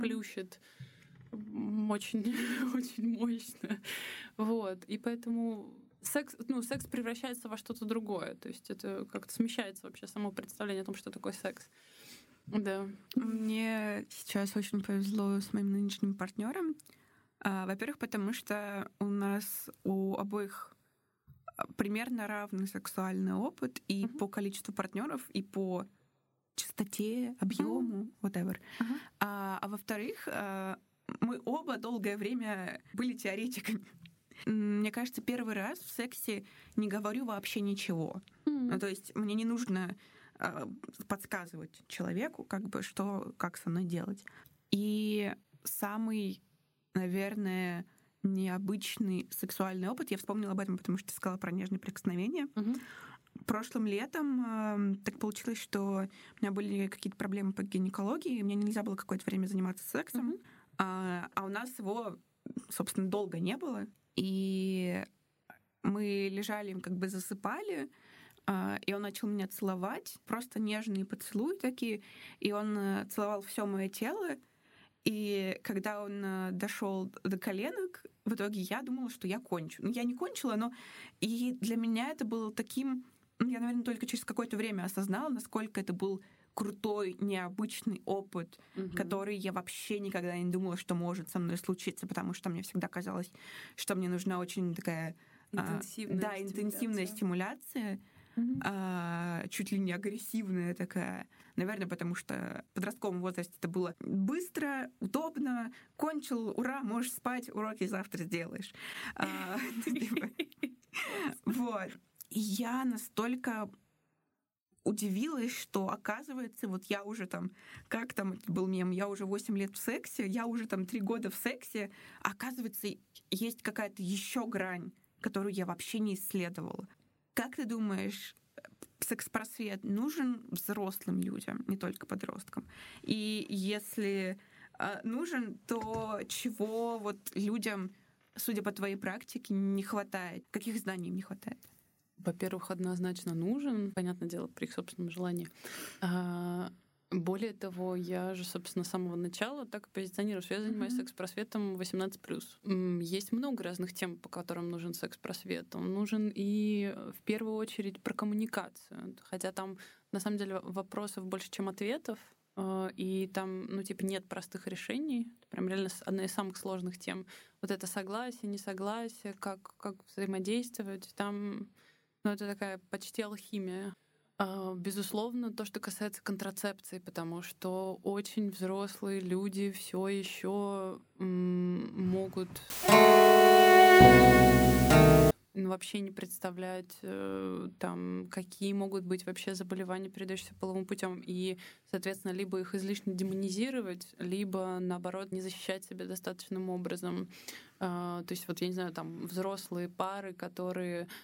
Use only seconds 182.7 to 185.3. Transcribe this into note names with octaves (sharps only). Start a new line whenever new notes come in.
G#3 A3 F#4
C2 B2
D#3 A3